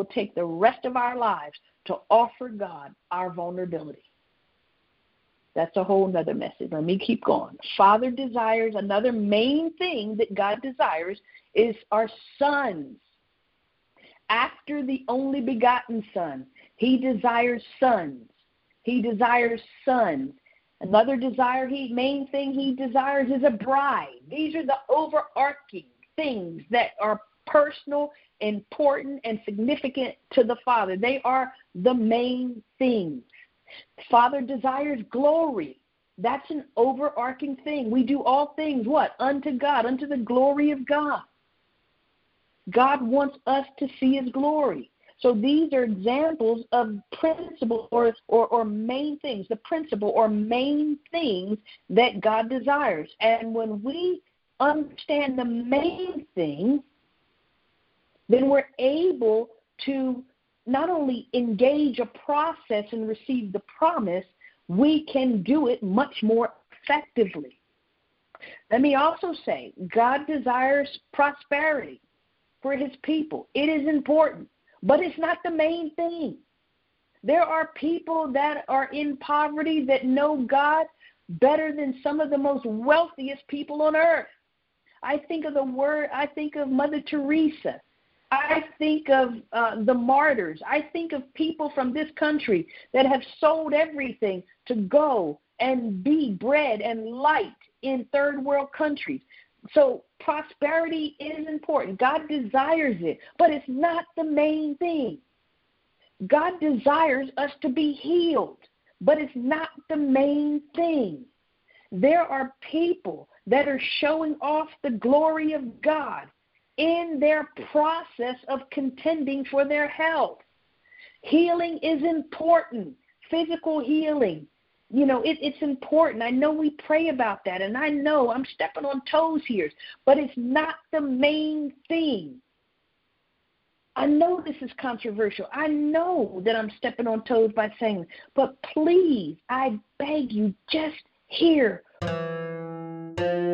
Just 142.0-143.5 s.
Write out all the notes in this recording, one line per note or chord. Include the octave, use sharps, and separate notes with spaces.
F3
E3
F3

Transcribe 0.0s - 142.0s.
take the rest of our lives to offer God our vulnerability. That's a whole other message. Let me keep going. Father desires another main thing that God desires is our sons. After the only begotten Son, He desires sons. He desires sons. Another desire, he main thing he desires is a bride. These are the overarching things that are personal, important, and significant to the Father. They are the main things. Father desires glory. That's an overarching thing. We do all things what? Unto God, unto the glory of God. God wants us to see his glory. So these are examples of principle or, or, or main things, the principle or main things that God desires. And when we understand the main thing, then we're able to not only engage a process and receive the promise, we can do it much more effectively. Let me also say, God desires prosperity for his people. It is important, but it's not the main thing. There are people that are in poverty that know God better than some of the most wealthiest people on earth. I think of the word, I think of Mother Teresa. I think of uh, the martyrs. I think of people from this country that have sold everything to go and be bread and light in third world countries. So prosperity is important. God desires it, but it's not the main thing. God desires us to be healed, but it's not the main thing. There are people that are showing off the glory of God in their process of contending for their health. Healing is important, physical healing, you know, it, it's important. I know we pray about that, and I know I'm stepping on toes here, but it's not the main thing. I know this is controversial. I know that I'm stepping on toes by saying, but please, I beg you, just hear